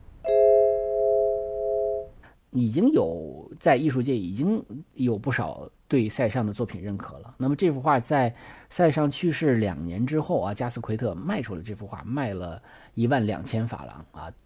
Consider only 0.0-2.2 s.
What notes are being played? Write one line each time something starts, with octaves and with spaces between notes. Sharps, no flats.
G#4 C5 E5